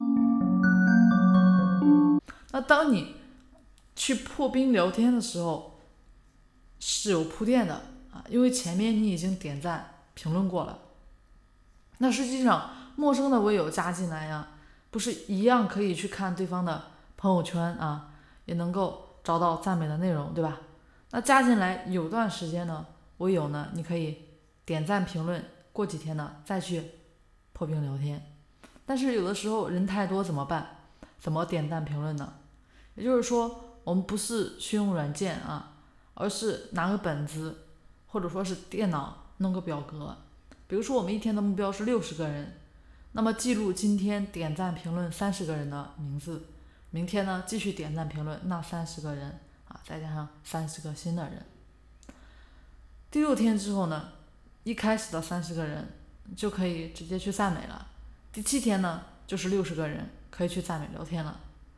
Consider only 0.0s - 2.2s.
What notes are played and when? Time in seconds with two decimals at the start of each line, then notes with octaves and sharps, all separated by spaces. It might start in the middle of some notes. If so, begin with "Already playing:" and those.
Already playing: A#3 C#4 D6
0.16 A#3
0.41 F#3
0.63 F#3 F#6
0.87 A#3 G6
1.11 F#3 D6
1.34 F#3 C#6
1.59 F3
1.82 D4